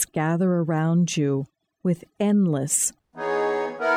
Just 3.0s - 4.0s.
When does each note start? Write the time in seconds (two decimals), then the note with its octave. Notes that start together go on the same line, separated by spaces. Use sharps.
3.15 E3 B3 D#4 G#4 C#5
3.79 B3 E4 A#4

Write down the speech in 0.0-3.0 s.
gather around you with endless